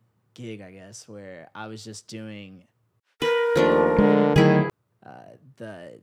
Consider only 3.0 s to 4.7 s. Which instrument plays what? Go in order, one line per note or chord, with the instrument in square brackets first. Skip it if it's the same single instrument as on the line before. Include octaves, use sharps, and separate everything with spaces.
[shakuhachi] A#4 [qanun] B4
[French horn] D#2 [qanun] F3 A3 D4
[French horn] D3 [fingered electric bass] G#3
[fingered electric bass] D3 F#3 A3 [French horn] D#3 [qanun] E4 G#4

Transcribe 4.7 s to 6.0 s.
uh, the